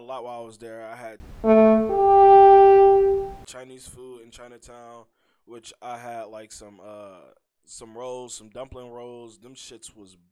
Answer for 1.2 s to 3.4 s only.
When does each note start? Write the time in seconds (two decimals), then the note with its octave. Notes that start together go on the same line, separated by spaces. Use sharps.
1.45 A3
1.91 G4